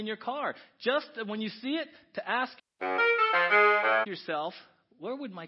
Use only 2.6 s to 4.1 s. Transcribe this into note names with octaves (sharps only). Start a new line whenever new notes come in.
F#2
A#4
A4
F3
G#3
A2